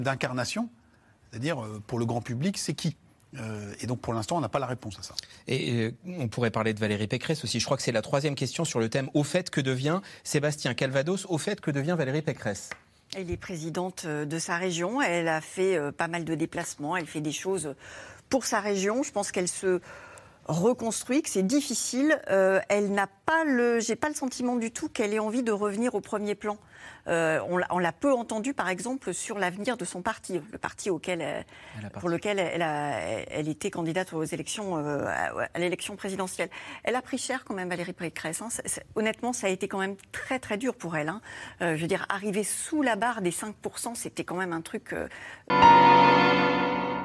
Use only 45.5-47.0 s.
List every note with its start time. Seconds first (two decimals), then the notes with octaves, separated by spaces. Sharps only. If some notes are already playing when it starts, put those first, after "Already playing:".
Already playing: C#3 F#3 B3 D4 F4 B5
45.62 A#5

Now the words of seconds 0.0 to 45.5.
d'incarnation, c'est-à-dire euh, pour le grand public, c'est qui et donc pour l'instant, on n'a pas la réponse à ça. Et on pourrait parler de Valérie Pécresse aussi. Je crois que c'est la troisième question sur le thème au fait que devient Sébastien Calvados, au fait que devient Valérie Pécresse? Elle est présidente euh, de sa région. Elle a fait euh, pas mal de déplacements. Elle fait des choses pour sa région. Je pense qu'elle se reconstruit, que c'est difficile. Euh, elle n'a pas le, j'ai pas le sentiment du tout qu'elle ait envie de revenir au premier plan. Euh, on l'a peu entendu, par exemple, sur l'avenir de son parti, le parti auquel pour lequel elle, a, elle, était candidate aux élections, euh, à, l'élection présidentielle. Elle a pris cher quand même, Valérie Pécresse. Hein. honnêtement, ça a été quand même très très dur pour elle. Hein. Euh, je veux dire, arriver sous la barre des 5%, c'était quand même un truc